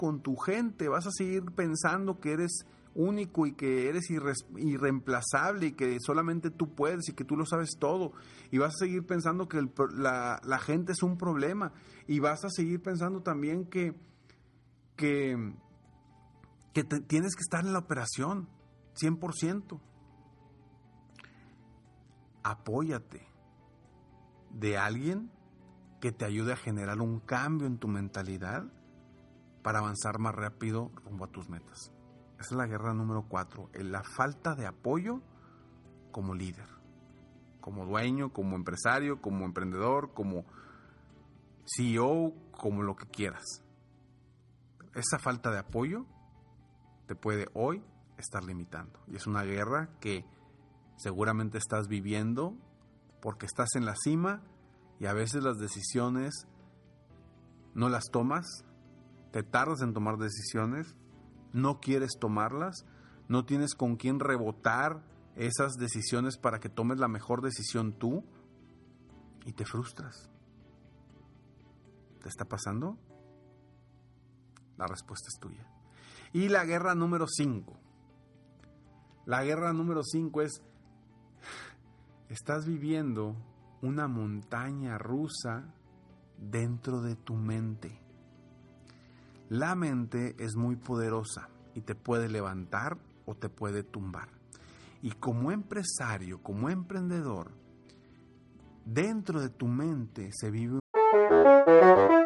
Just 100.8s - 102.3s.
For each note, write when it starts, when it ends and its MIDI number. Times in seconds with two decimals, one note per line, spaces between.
100.95 101.11 69
101.13 101.24 56
101.30 101.44 40
101.45 101.58 61
101.66 101.78 52
101.81 101.90 54
101.96 102.04 43
102.10 102.21 64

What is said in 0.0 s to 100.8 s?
con tu gente, vas a seguir pensando que eres único y que eres irreemplazable y que solamente tú puedes y que tú lo sabes todo. Y vas a seguir pensando que la, gente es un problema. Y vas a seguir pensando también que, que, que tienes que estar en la operación, 100%. Apóyate de alguien que te ayude a generar un cambio en tu mentalidad para avanzar más rápido rumbo a tus metas. Es la guerra número cuatro, la falta de apoyo como líder, como dueño, como empresario, como emprendedor, como CEO, como lo que quieras. Esa falta de apoyo te puede hoy estar limitando. Y es una guerra que seguramente estás viviendo porque estás en la cima y a veces las decisiones no las tomas, te tardas en tomar decisiones no quieres tomarlas, no tienes con quién rebotar esas decisiones para que tomes la mejor decisión tú y te frustras. ¿Te está pasando? La respuesta es tuya. Y la guerra número 5. La guerra número 5 es, estás viviendo una montaña rusa dentro de tu mente. La mente es muy poderosa y te puede levantar o te puede tumbar. Y como empresario, como emprendedor, dentro de tu mente se vive